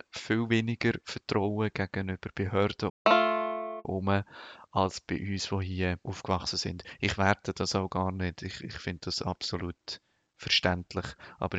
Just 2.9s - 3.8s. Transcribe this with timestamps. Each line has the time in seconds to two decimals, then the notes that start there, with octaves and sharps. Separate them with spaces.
3.06 A3 F4